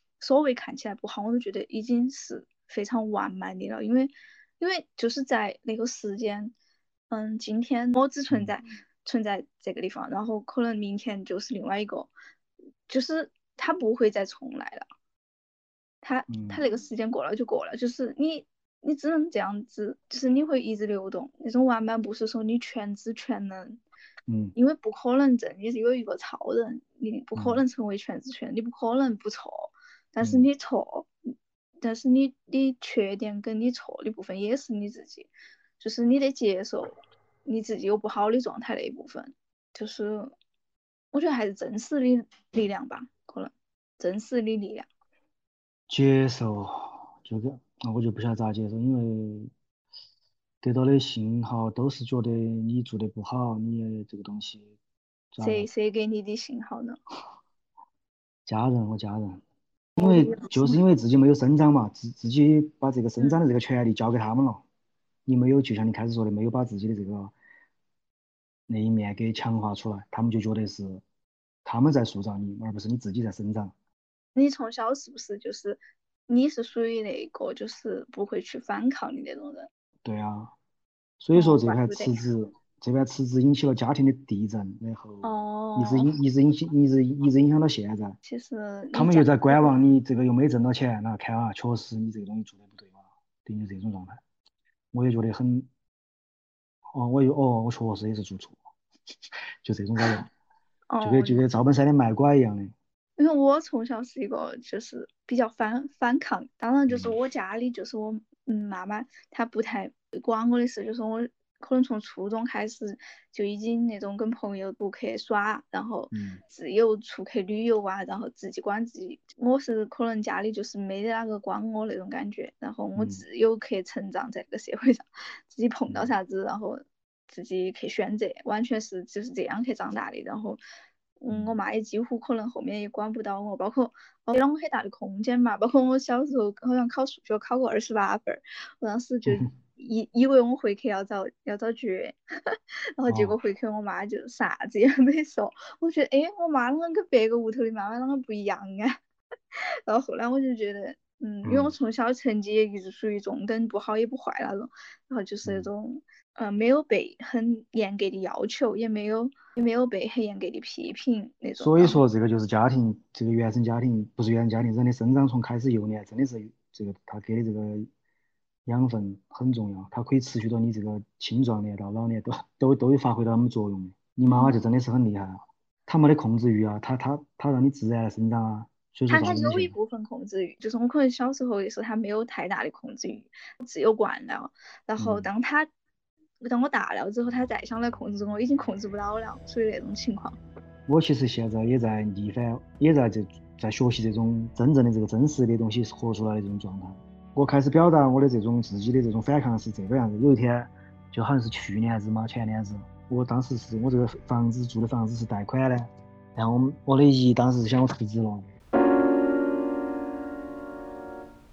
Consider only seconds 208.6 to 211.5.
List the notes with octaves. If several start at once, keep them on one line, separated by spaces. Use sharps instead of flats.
A#3 C#4 D4 F4 F#4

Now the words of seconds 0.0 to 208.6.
所谓看起来不好，我都觉得已经是非常完满的了，因为因为就是在那个时间，嗯，今天我只存嗯。在存在这个地方，然后可能明天就是另外一个，就是它不会再重来了。他他那嗯个时间过了就过了，就是你你只能这样子，就是你会一直流动。那种完满不是说你全知全能，嗯因为不可能真的是有一个超人，你不可嗯能成为全知全能，你不可能不错，但是嗯你错，但是你你缺点跟你错的部分也是你自己，就是你得接受你自己有不好的状态的一部分，就是我觉得还是真实的力量吧，可能真实的力量。接受这个，那我就不晓得咋接受，因为得到的信号都是觉得你做的不好，你这个东西谁谁给你的信号呢？家人我家人，因为就是因为自己没有生长嘛，自自己把这个生长的嗯这个权利交给他们了，你没有就像你开始说的，没有把自己的这个那一面给强化出来，他们就觉得是他们在塑造你，而不是你自己在生长。你从小是不是就是你是属于那个就是不会去反抗的那种人？对啊，所以说哦，这盘怪不得。辞职，这盘辞职引起了家庭的地震，然后一直哦，影一直影响一直一直影响到现在。其实他们又在观望你这个又没挣到钱，那看啊，确实你这个东西做的不对嘛，等于这种状态，我也觉得很，哦，我又哦，我确实也是做错了，就这种感觉，就跟哦，就跟赵本山的卖拐一样的，因为我从小是一个就是比较反反抗，当然就是嗯。我家里就是我嗯妈妈她不太管我的事，就是我可能从初中开始就已经那种跟朋友不去耍，然后自由出去旅游啊，然后自己管自己。我是可能家里就是没得哪个管我那种感觉，然后我自由去成长在这个社会上，自己碰到啥子，然后自己去选择，完全是就是这样去长大的。然后，嗯，我妈也几乎可能后面也管不到我，包括给了我很大的空间嘛。包括我小时候好像考数学考过二十八分，我当时就。以以为我回去要遭要遭绝，然后结果回去我妈就啥子也没说。我觉得哎，我妈啷个跟别个屋头的妈妈啷个不一样啊？然后后来我就觉得，嗯，因为我从小成绩也一直属于中等，不好也不坏那种，然后就是那种，呃，没有被很严格的要求，也没有也没有被很严格的批评那种。所以说，这个就是家庭，这个原生家庭不是原生家庭，人的生长从开始幼年真的是这个他给的这个。养分很重要，它可以持续到你这个青壮年到老年都都都有发挥到他们作用的。你妈妈就真的是很厉害啊，她没得控制欲啊，她她她让你自然生长啊。她她有一部分控制欲，就是我可能小时候的时候他没有太大的控制欲，自由惯了。然后当她当我大了之后，他再想来控制我，已经控制不到了，属于那种情况。我其实现在也在逆反，也在这在学习这种真正的这个真实的东西活出来的这种状态。我开始表达我的这种自己的这种反抗是这个样子。有一天，就好像是去年子嘛，前年子，我当时是我这个房子住的房子是贷款的，然后我我的姨当时是想我辞职了，